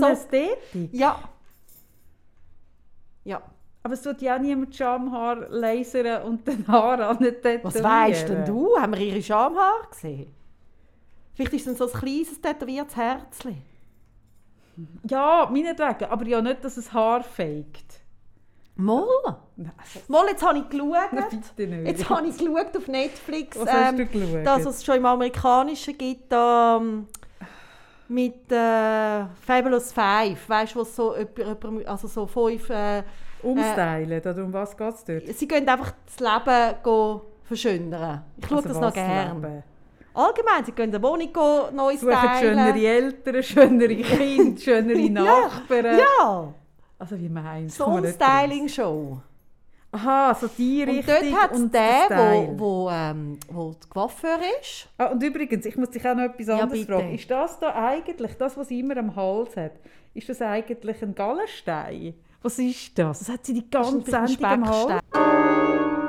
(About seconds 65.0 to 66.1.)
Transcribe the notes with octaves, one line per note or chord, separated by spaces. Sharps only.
D#2 D#3 D4 G#4 C#5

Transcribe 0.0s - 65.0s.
so, eine Ästhetik? ja. Ja. Aber es tut ja niemand Schamhaar lasern und den Haar an nicht tätowieren. Was weißt denn du? Haben wir ihre Schamhaare gesehen? Vielleicht ist es so ein kleines tätowiertes Herzchen. Ja, meinetwegen. Aber ja nicht, dass es Haar faked. Mal. Also, Mal, jetzt habe ich geschaut. Nein. Jetzt habe ich geschaut auf Netflix, Was hast du ähm, dass es schon im Amerikanischen gibt, ähm, mit äh, Fabulous Five, weißt du, was so, also so fünf, äh, Umstylen, oder um was geht es dort? sie gehen einfach das Leben go verschönern. Ich schaue Also das noch gerne. Allgemein, sie gehen eine Wohnung go neu Suchen schönere stylen. Eltern, schönere Kinder, schönere Nachbarn. Ja, Also wie meinst so Kann man eine. Styling-Show. Aha, so die Und Richtung dort hat es und den, der wo, wo, ähm, wo der Coiffeur ist. Ah, und übrigens, ich muss dich auch noch etwas Ja, anderes bitte. fragen. Ist das da eigentlich, das, was sie immer am Hals hat, ist das eigentlich ein Gallenstein? Was ist das? Das hat sie die Das ist ganze am Speckstein.